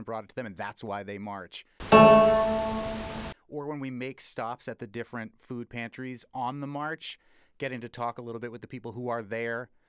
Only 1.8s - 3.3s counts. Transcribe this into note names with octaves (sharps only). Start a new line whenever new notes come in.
A3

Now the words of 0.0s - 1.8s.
brought it to them, and that's why they march.